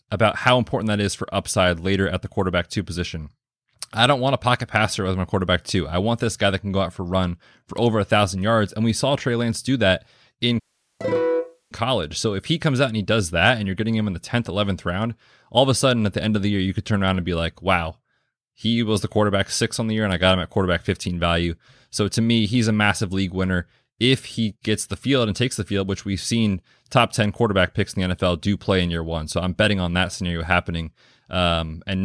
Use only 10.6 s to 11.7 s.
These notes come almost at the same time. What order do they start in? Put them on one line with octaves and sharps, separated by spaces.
E5 C5 E4 B4 F#4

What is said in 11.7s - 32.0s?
college. So if he comes out and he does that and you're getting him in the 10th, 11th round, all of a sudden at the end of the year, you could turn around and be like, wow, he was the quarterback six on the year and I got him at quarterback 15 value. So to me, he's a massive league winner if he gets the field and takes the field, which we've seen top 10 quarterback picks in the NFL do play in year one. So I'm betting on that scenario happening um, and